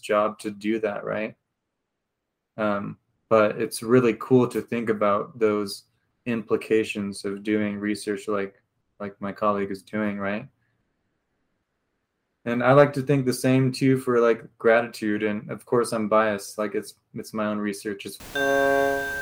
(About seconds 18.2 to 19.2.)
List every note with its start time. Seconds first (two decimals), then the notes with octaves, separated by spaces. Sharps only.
18.35 C#3 G6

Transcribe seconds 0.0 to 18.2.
job to do that right um, but it's really cool to think about those implications of doing research like like my colleague is doing right and I like to think the same too for like gratitude. And of course, I'm biased. Like it's it's my own research. It's